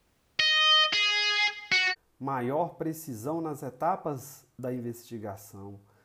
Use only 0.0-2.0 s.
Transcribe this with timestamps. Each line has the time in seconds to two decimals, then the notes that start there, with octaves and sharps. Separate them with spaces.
0.40 D#5
0.93 G#4
1.72 F#4